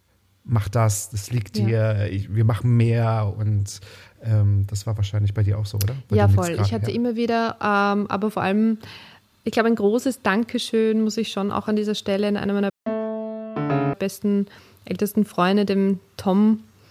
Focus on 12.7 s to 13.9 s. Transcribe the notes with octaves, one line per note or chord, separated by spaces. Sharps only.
A3
D3
C#3